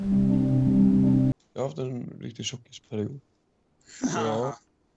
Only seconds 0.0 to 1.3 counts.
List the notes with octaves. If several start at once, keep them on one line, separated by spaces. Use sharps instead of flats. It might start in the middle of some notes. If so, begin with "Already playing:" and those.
Already playing: G3
C3
D4
C3
G3
C3
D4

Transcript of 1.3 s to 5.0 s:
Jag har haft en riktig tjockisperiod. Ja,